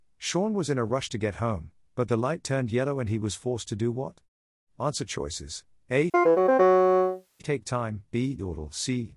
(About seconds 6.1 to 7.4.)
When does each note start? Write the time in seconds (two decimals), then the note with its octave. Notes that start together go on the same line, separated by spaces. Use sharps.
6.14 F4
6.25 E3
6.37 F#3
6.48 C4
6.59 F#3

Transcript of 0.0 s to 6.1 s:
Sean was in a rush to get home, but the light turned yellow and he was forced to do what? Answer choices a.